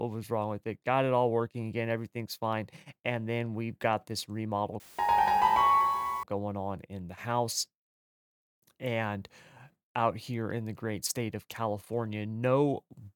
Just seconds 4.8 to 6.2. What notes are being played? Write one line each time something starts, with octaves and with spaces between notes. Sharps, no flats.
G#5 A#5
G#5 A#5
G5 A5
G#5 A#5
A5 B5
B5 C#6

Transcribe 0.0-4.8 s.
what was wrong with it, got it all working again, everything's fine. And then we've got this remodel